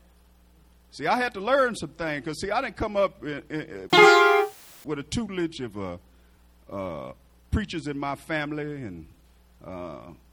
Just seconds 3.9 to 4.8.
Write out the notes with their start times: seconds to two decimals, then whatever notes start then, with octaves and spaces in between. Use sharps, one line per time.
3.93 F4
3.97 G#4
4.02 G4